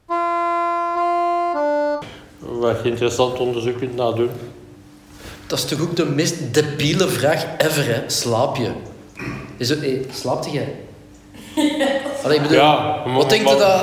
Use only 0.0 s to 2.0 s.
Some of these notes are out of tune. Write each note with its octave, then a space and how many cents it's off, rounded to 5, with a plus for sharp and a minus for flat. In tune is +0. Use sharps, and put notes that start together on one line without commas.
F4 -30
F4 -10
D4 +0